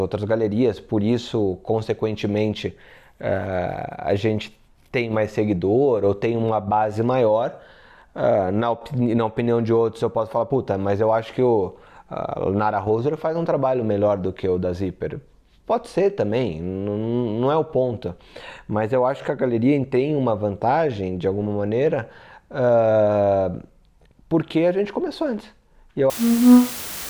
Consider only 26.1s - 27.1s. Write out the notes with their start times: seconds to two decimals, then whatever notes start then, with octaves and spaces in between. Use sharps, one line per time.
26.19 A#3
26.40 B3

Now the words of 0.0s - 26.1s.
outras galerias, por isso, consequentemente, é, a gente tem mais seguidor ou tem uma base maior, Uh, na, opini na opinião de outros, eu posso falar, puta, mas eu acho que o uh, Nara Roser faz um trabalho melhor do que o da Zipper. Pode ser também, não é o ponto. Mas eu acho que a galeria tem uma vantagem, de alguma maneira, uh, porque a gente começou antes. E eu